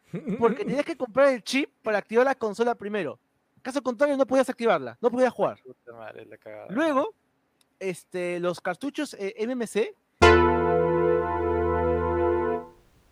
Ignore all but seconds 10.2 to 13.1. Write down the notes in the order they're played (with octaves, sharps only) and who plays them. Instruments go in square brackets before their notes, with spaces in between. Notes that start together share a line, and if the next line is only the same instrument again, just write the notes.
[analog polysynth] E2 F4 A4 B4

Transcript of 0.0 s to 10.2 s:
porque tenías que comprar el chip para activar la consola primero. Caso contrario, no podías activarla, no podías jugar. Puta madre, la cagada. Luego, este, los cartuchos eh, MMC